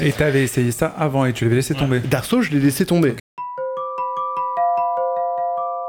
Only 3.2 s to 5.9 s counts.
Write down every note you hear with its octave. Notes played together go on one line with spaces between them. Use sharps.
B5
C5
D6
B5
D6
B5
F5
B5
C5
F5
F5
D6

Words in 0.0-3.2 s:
Et t'avais essayé ça avant et tu l'avais laissé tomber. Dark Souls, je l'ai laissé tomber.